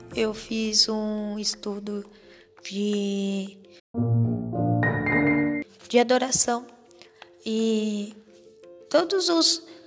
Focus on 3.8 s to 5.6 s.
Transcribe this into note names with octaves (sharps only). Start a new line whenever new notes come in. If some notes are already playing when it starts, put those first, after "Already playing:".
A#2 A#3
A#1
A#2 F3 D4 F4
D2 A#6
C7
D3 A#3 D4 A#6
C7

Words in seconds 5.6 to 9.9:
de adoração e todos os,